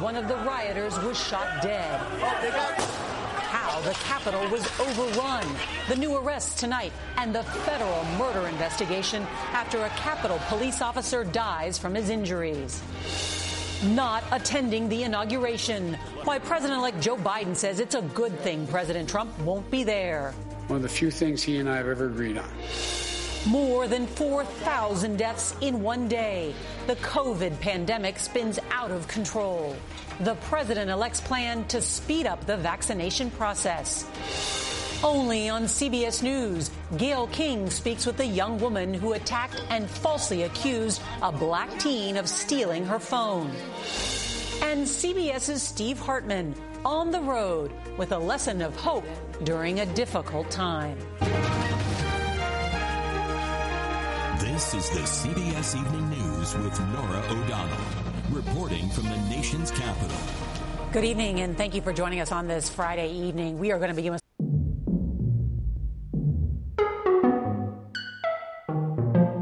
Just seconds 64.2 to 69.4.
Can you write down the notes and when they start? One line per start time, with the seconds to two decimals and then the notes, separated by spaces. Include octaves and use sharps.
64.40 D3
64.54 E2
64.67 F#1
64.87 F3
65.01 B1
65.20 A#2
65.40 B1
65.59 G#1
65.76 G1
66.14 D3
66.30 D#2
66.43 B1
66.79 G#4
67.06 F#4
67.23 B3
67.45 G#2
67.95 F#6
68.24 E5
68.69 D#3
68.98 A#2
69.15 F3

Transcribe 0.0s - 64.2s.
one of the rioters was shot dead. How the Capitol was overrun. The new arrests tonight and the federal murder investigation after a Capitol police officer dies from his injuries not attending the inauguration. Why President elect Joe Biden says it's a good thing President Trump won't be there. One of the few things he and I have ever agreed on. More than 4,000 deaths in one day. The COVID pandemic spins out of control. The president elect's plan to speed up the vaccination process. Only on CBS News, Gayle King speaks with the young woman who attacked and falsely accused a black teen of stealing her phone. And CBS's Steve Hartman on the road with a lesson of hope during a difficult time. This is the CBS Evening News with Norah O'Donnell, reporting from the nation's capital. Good evening, and thank you for joining us on this Friday evening. We are going to begin with